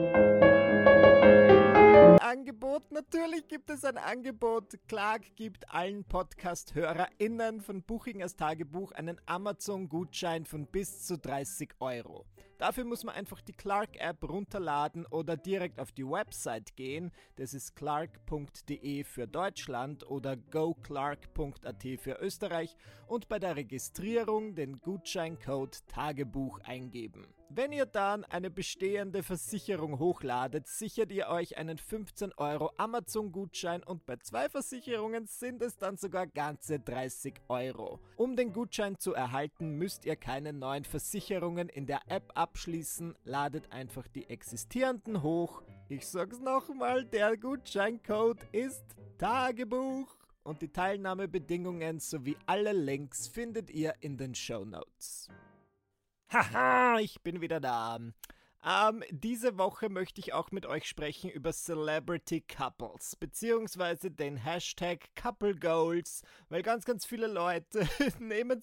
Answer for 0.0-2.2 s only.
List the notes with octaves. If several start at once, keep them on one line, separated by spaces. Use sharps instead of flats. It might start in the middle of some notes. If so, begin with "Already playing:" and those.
Already playing: E3 C5
G#2 C5
E3 C#5
G#2
C#5
E3
C#5
G#2 C5
E3 G4
A2 G#4
D5
F3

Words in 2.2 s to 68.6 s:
Angebot? Natürlich gibt es ein Angebot. Clark gibt allen Podcast-HörerInnen von Buchingers Tagebuch einen Amazon-Gutschein von bis zu 30 Euro. Dafür muss man einfach die Clark-App runterladen oder direkt auf die Website gehen. Das ist clark.de für Deutschland oder goclark.at für Österreich und bei der Registrierung den Gutscheincode Tagebuch eingeben. Wenn ihr dann eine bestehende Versicherung hochladet, sichert ihr euch einen 15 Euro Amazon-Gutschein und bei zwei Versicherungen sind es dann sogar ganze 30 Euro. Um den Gutschein zu erhalten, müsst ihr keine neuen Versicherungen in der App abschließen, ladet einfach die existierenden hoch. Ich sag's nochmal, der Gutscheincode ist Tagebuch und die Teilnahmebedingungen sowie alle Links findet ihr in den Show Notes. Haha, ich bin wieder da. Ähm, diese Woche möchte ich auch mit euch sprechen über Celebrity Couples, beziehungsweise den Hashtag Couple Goals, weil ganz, ganz viele Leute nehmen